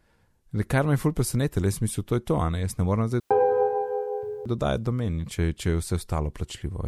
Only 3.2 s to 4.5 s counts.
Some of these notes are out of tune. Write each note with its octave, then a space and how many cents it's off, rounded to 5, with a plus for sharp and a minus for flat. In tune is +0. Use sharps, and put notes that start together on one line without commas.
G#4 +20 B4 +25 G5 +20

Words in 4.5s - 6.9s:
dodajati domen, če, če je vse ostalo plačljivo.